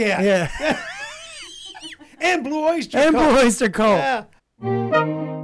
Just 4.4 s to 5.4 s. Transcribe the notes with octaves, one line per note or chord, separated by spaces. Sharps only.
A#2 A#3 G4
D#3 C4 D#4 A#4 D#5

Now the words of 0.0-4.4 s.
Yeah, And Blue Oyster and Cult. Blue Oyster Cult. Yeah.